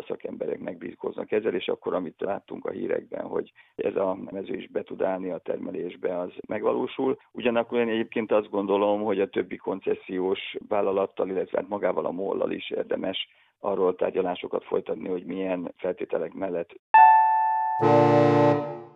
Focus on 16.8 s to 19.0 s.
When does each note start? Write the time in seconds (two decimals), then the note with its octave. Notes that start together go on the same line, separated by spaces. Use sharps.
16.94 F#5 A5
17.81 A#2 D3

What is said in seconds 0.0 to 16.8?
a szakemberek megbízkoznak ezzel, és akkor amit láttunk a hírekben, hogy ez a mező is be tud állni a termelésbe, az megvalósul. Ugyanakkor én egyébként azt gondolom, hogy a többi koncesziós vállalattal, illetve hát magával a mollal is érdemes arról tárgyalásokat folytatni, hogy milyen feltételek mellett